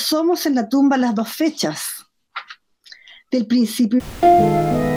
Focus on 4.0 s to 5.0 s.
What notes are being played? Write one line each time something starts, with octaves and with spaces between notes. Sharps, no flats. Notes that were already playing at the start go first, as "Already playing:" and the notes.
F4 F5
D#3 G#3 A4
B3 D#5 E5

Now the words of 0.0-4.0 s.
somos en la tumba las dos fechas. del principio